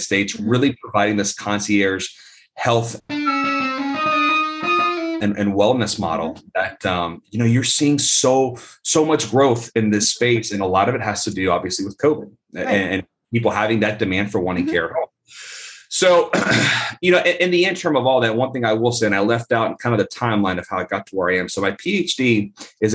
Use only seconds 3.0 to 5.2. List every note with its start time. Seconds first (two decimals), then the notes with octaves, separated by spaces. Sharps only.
3.10 D4
3.27 C#4 E6
3.44 C#4
3.61 C4
3.78 C#4
3.95 D#4 D#6
4.06 D#4
4.12 D4
4.29 D#4
4.63 F4 D#6
4.80 F4
4.97 E4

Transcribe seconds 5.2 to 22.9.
and, and wellness model mm-hmm. that um, you know you're seeing so so much growth in this space and a lot of it has to do obviously with covid right. and, and, people having that demand for wanting mm-hmm. care at home so, you know, in, in, the interim of all that, one thing I will say, and I left out kind of the timeline of how I got to where I am. So, my PhD is